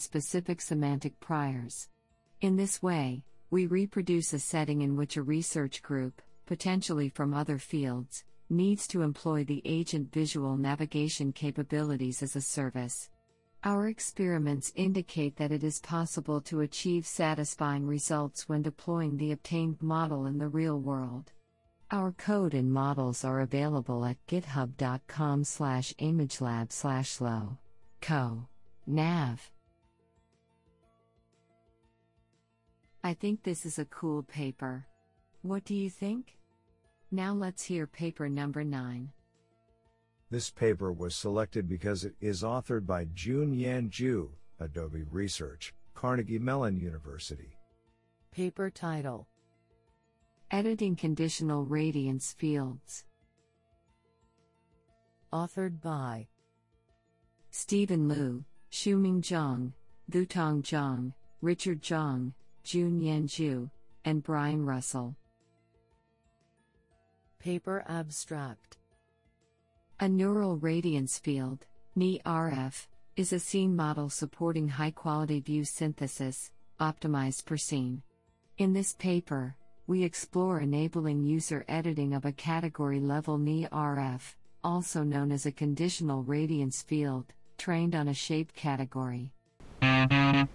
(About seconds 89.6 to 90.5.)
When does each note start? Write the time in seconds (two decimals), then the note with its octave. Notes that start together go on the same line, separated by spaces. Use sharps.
89.82 C3
90.11 C#3
90.34 C#3